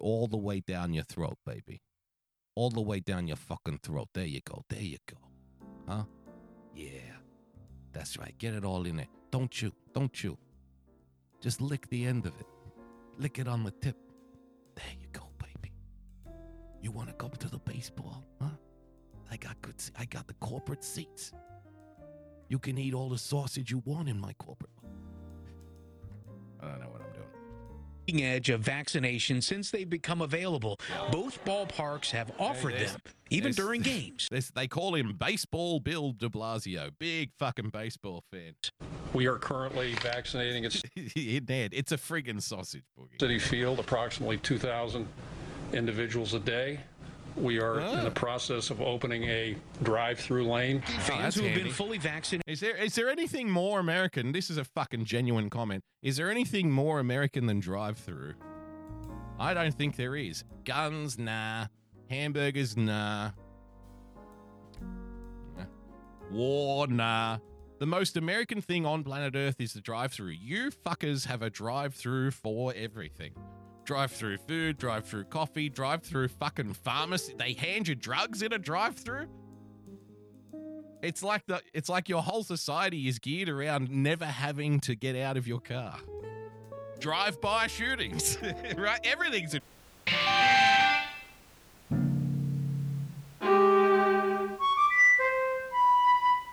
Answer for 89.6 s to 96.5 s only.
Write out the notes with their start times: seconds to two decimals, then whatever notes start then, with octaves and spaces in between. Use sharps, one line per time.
90.08 F3 D5
90.27 G5
90.40 B2
90.54 A3 C4
90.80 D4
91.91 C#3 F3 A#3 D4
93.42 G#3 G4
94.60 C#6
94.77 D6
94.90 B6
95.19 C5
95.72 B5